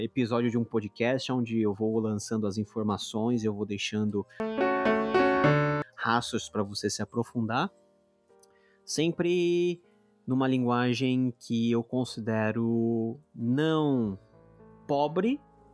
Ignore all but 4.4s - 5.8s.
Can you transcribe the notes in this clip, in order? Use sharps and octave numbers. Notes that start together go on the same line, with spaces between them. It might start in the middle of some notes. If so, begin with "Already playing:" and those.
Already playing: A3
C#4 F#4
A3
C#4 F#4
D3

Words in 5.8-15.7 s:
rastros para você se aprofundar, sempre numa linguagem que eu considero não pobre